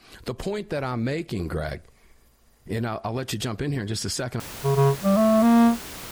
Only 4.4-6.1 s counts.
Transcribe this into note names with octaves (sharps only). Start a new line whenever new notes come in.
C#3
C#3
G3
A3
A#3